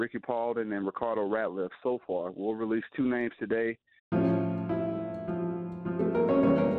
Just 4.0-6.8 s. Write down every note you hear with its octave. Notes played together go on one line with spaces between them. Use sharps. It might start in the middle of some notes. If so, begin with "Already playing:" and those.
A2 F3 C#4 F4
E4
F3 F4
F3 F4
A3 A4
A#3 A#4
C#4 C#5
C#3 E3 G3 A#3 C#4 C#5
A#3 A#4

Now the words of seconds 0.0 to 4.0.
Rickey Paulding and Ricardo Ratliffe. So far, we'll release two names today,